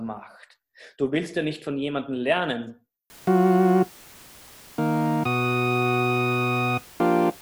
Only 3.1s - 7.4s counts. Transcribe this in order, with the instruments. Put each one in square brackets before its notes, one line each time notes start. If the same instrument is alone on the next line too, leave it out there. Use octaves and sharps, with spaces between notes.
[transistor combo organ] F#3 F4 F#4
D#3 A#3
B2 F#4 D#6
F3 A#3 D4 F4 G4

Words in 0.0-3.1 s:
macht. Du willst ja nicht von jemandem lernen,